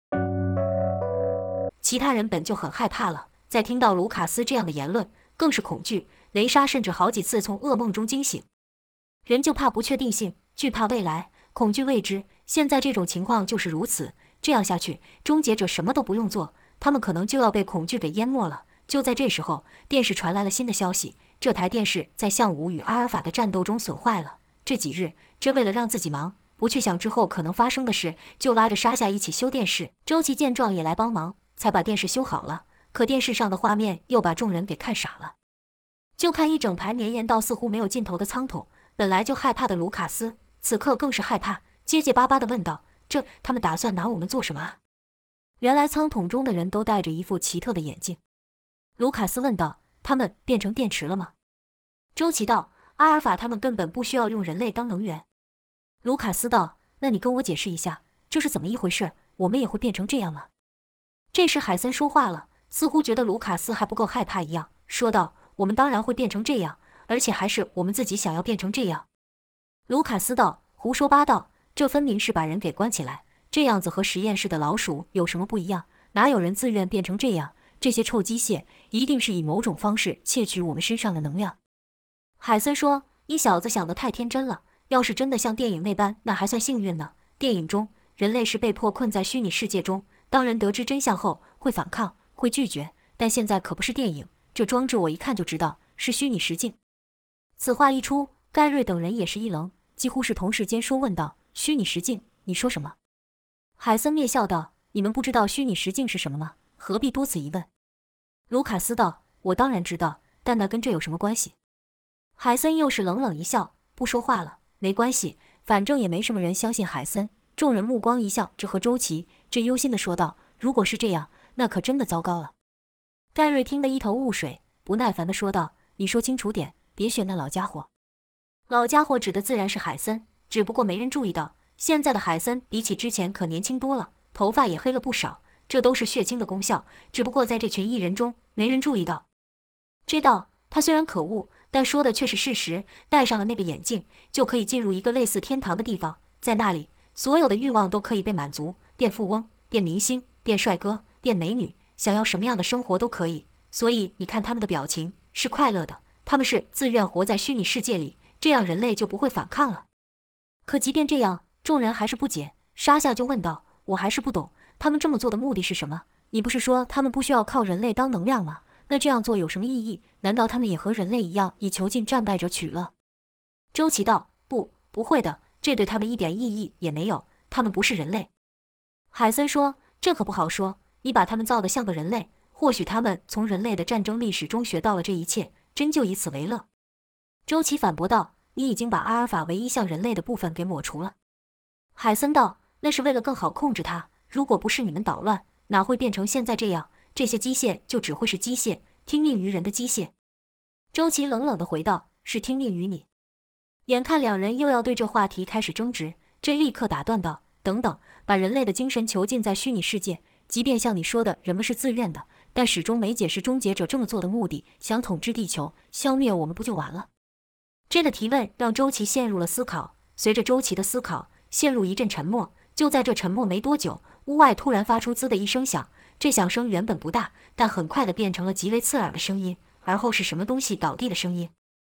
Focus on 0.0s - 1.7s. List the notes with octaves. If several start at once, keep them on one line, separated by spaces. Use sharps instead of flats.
G2 F#3 C#4 D5 F#5
C#5 E5
B4 D5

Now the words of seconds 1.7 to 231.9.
其他人本就很害怕了，在听到卢卡斯这样的言论，更是恐惧。雷莎甚至好几次从噩梦中惊醒。人就怕不确定性，惧怕未来，恐惧未知。现在这种情况就是如此。这样下去，终结者什么都不用做，他们可能就要被恐惧给淹没了。就在这时候，电视传来了新的消息：这台电视在向武与阿尔法的战斗中损坏了。这几日，这为了让自己忙，不去想之后可能发生的事，就拉着沙夏一起修电视。周琦见状也来帮忙，才把电视修好了。可电视上的画面又把众人给看傻了。就看一整排绵延到似乎没有尽头的仓桶，本来就害怕的卢卡斯，此刻更是害怕，结结巴巴的问道：“这他们打算拿我们做什么啊？”原来仓桶中的人都戴着一副奇特的眼镜。卢卡斯问道：“他们变成电池了吗？”周琦道：“阿尔法他们根本不需要用人类当能源。”卢卡斯道：“那你跟我解释一下，这是怎么一回事？我们也会变成这样吗？”这时海森说话了，似乎觉得卢卡斯还不够害怕一样，说道。我们当然会变成这样，而且还是我们自己想要变成这样。卢卡斯道：“胡说八道！这分明是把人给关起来，这样子和实验室的老鼠有什么不一样？哪有人自愿变成这样？这些臭机械一定是以某种方式窃取我们身上的能量。”海森说：“你小子想得太天真了。要是真的像电影那般，那还算幸运呢。电影中人类是被迫困在虚拟世界中，当人得知真相后会反抗，会拒绝。但现在可不是电影。”这装置我一看就知道是虚拟实境。此话一出，盖瑞等人也是一愣，几乎是同时间说问道：“虚拟实境？你说什么？”海森蔑笑道：“你们不知道虚拟实境是什么吗？何必多此一问？”卢卡斯道：“我当然知道，但那跟这有什么关系？”海森又是冷冷一笑，不说话了。没关系，反正也没什么人相信海森。众人目光一笑，这和周琦这忧心的说道：“如果是这样，那可真的糟糕了。”盖瑞听得一头雾水，不耐烦地说道：“你说清楚点，别选那老家伙。”老家伙指的自然是海森，只不过没人注意到，现在的海森比起之前可年轻多了，头发也黑了不少。这都是血清的功效，只不过在这群艺人中没人注意到。知道他虽然可恶，但说的却是事实。戴上了那个眼镜，就可以进入一个类似天堂的地方，在那里，所有的欲望都可以被满足：变富翁，变明星，变帅哥，变美女。想要什么样的生活都可以，所以你看他们的表情是快乐的，他们是自愿活在虚拟世界里，这样人类就不会反抗了。可即便这样，众人还是不解。沙夏就问道：“我还是不懂，他们这么做的目的是什么？你不是说他们不需要靠人类当能量吗？那这样做有什么意义？难道他们也和人类一样，以囚禁战败者取乐？”周琦道：“不，不会的，这对他们一点意义也没有，他们不是人类。”海森说：“这可不好说。”你把他们造得像个人类，或许他们从人类的战争历史中学到了这一切，真就以此为乐。周琦反驳道：“你已经把阿尔法唯一像人类的部分给抹除了。”海森道：“那是为了更好控制它。如果不是你们捣乱，哪会变成现在这样？这些机械就只会是机械，听命于人的机械。”周琦冷冷地回道：“是听命于你。”眼看两人又要对这话题开始争执，这立刻打断道：“等等，把人类的精神囚禁在虚拟世界。”即便像你说的，人们是自愿的，但始终没解释终结者这么做的目的。想统治地球，消灭我们不就完了？这个提问让周琦陷入了思考。随着周琦的思考，陷入一阵沉默。就在这沉默没多久，屋外突然发出“滋”的一声响。这响声原本不大，但很快的变成了极为刺耳的声音。而后是什么东西倒地的声音。